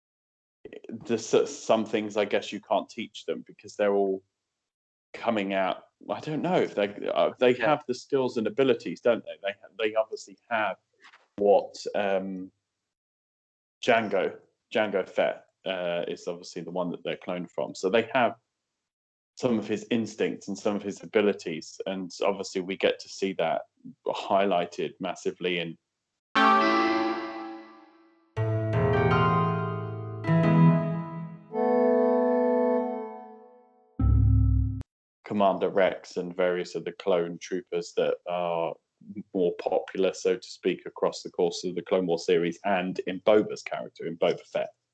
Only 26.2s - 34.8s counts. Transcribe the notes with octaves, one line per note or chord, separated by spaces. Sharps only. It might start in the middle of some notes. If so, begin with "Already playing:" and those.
A3 C#4 G4
E4 F4
A2
E1
F#4 G4
F#5 C6 D#6 F6
E3 E4
G#3 B3 E4
A3 B3 A4
C2 G#2 C4